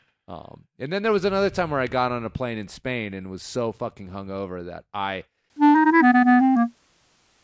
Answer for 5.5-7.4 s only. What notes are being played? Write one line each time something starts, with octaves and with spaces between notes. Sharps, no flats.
D4
D#4
D#4
E4
B3
B3
B3
C4
A#3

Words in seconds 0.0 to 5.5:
Um, and then there was another time where I got on a plane in Spain and was so fucking hungover that I